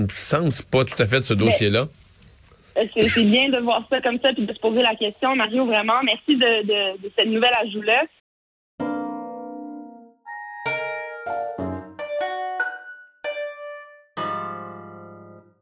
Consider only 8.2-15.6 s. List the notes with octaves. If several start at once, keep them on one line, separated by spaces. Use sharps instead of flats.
A#3 C4 D4 B4
G#5 A#5
A#4 D#5
D5 F5 F#5 A5
F#2 C4 D#4
D5
F#4
F#6
D5
G#2 F3 G3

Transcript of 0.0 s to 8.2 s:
Ça me semble pas tout à fait de ce dossier-là. C'est bien de voir ça comme ça puis de se poser la question, Mario. Vraiment, merci de, de, de cette nouvelle ajout-là